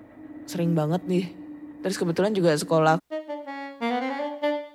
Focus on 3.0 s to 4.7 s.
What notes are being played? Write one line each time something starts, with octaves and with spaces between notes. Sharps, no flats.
D#4
D4
C#4
A#3
B3
C4
C#4
D4
D4